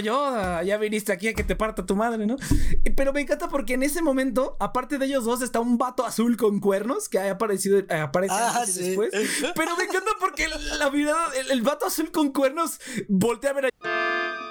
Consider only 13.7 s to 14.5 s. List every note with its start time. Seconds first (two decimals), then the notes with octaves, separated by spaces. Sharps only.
13.84 A3 F4 D6 D#6 G6